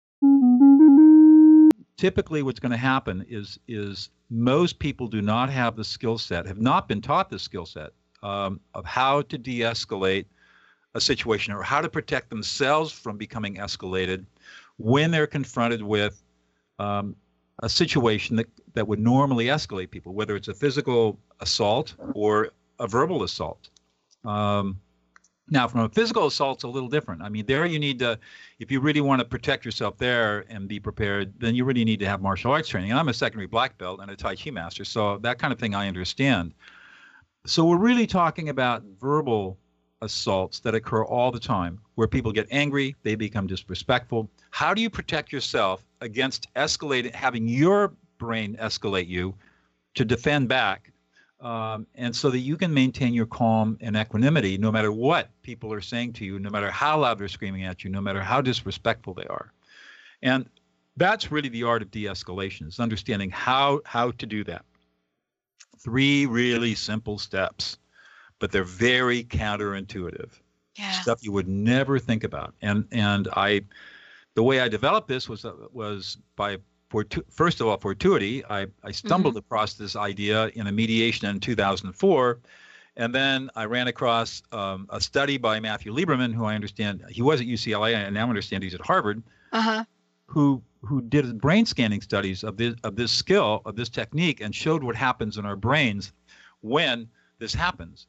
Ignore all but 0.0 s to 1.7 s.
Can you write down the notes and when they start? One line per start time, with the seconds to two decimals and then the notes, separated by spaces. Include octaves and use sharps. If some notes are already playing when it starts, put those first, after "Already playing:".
0.22 C#4
0.41 B3
0.60 C#4
0.79 D#4
0.88 C#4
0.97 D#4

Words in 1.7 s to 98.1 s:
typically what's going to happen is is most people do not have the skill set, have not been taught the skill set um, of how to de-escalate a situation or how to protect themselves from becoming escalated when they're confronted with um, a situation that, that would normally escalate people, whether it's a physical assault or a verbal assault. Um, now, from a physical assault, it's a little different. I mean, there you need to, if you really want to protect yourself there and be prepared, then you really need to have martial arts training. And I'm a secondary black belt and a Tai Chi master, so that kind of thing I understand. So we're really talking about verbal assaults that occur all the time where people get angry, they become disrespectful. How do you protect yourself against escalating, having your brain escalate you to defend back? Um, and so that you can maintain your calm and equanimity no matter what people are saying to you, no matter how loud they're screaming at you, no matter how disrespectful they are. And that's really the art of de-escalation is understanding how how to do that. Three really simple steps but they're very counterintuitive. Yeah. Stuff you would never think about. And and I, the way I developed this was was by fortu- first of all fortuity. I I stumbled mm-hmm. across this idea in a mediation in 2004. And then I ran across um, a study by Matthew Lieberman, who I understand he was at UCLA, and now understand he's at Harvard, uh-huh. who who did brain scanning studies of this of this skill of this technique and showed what happens in our brains when this happens.